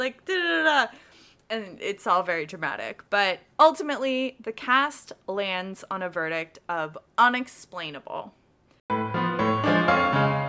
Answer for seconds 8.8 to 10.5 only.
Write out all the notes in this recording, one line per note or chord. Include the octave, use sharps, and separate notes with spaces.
A2 B4
F3 B3
A2 C#5
F3 G#3 D4
F2 C#5 F5
C#3 G#3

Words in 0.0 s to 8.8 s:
Like da da da. da." And it's all very dramatic. But ultimately, the cast lands on a verdict of unexplainable